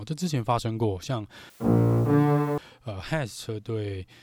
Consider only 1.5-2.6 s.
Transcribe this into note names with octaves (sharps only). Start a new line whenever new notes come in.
A#1
D3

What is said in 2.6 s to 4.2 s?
呃，Has 车队